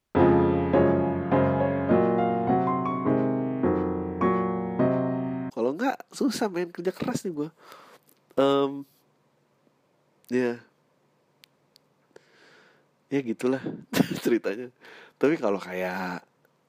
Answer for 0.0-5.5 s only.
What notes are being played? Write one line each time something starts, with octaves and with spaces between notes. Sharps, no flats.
F2 C#3 F3 G#3
F#2 C#3 F3 G#3 C#5
F#2 C#3 G#3 C5
C#5
A#2 F#3 D#5
F5
C3 F#3 F#5
C6
C#6
C3 D#3 G#3
F2 D#3 F#3
A#2 F#3 C#6
C3 F#3 D#5